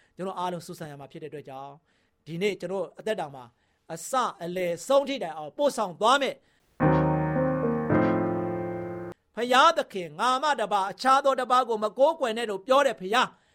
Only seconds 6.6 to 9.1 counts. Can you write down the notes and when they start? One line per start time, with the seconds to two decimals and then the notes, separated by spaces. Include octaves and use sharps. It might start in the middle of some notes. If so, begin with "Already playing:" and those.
6.80 D#2 D#3 F#3 C4
7.36 C4
7.63 A#3
7.90 A2 F3 C4 D#4